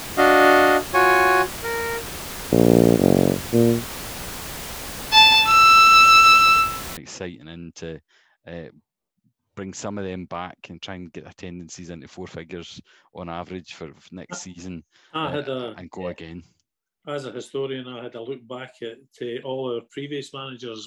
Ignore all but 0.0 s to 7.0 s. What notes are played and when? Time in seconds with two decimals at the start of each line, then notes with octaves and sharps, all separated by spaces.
0.17 D4 F#4 D#5 F5
0.94 F4 F#4 C#5 G#5
1.63 A#4
2.52 A#1
2.98 F#1
3.53 A#2
5.13 A5
5.48 E6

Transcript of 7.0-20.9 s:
exciting in to uh, bring some of them back and try and get attendances into four figures on average for, for next season I had uh, a, and go yeah. again. as a historian, I had a look back at uh, all our previous managers